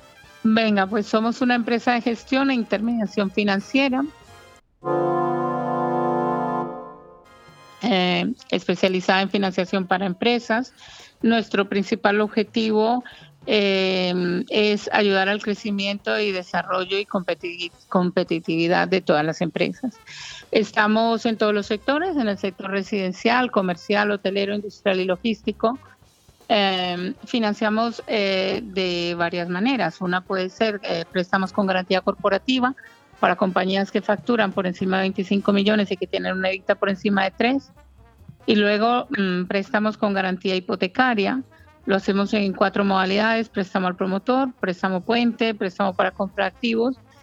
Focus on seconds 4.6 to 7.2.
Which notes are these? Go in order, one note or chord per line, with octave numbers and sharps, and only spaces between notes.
D3 F3 B3 F4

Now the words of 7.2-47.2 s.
eh, especializada en financiación para empresas. Nuestro principal objetivo eh, es ayudar al crecimiento y desarrollo y competitividad de todas las empresas. Estamos en todos los sectores, en el sector residencial, comercial, hotelero, industrial y logístico. Eh, financiamos de varias maneras. Una puede ser préstamos con garantía corporativa, para compañías que facturan por encima de 25 millones y que tienen una EBITDA por encima de 3. Y luego mm, préstamos con garantía hipotecaria. Lo hacemos en cuatro modalidades, préstamo al promotor, préstamo puente, préstamo para compra activos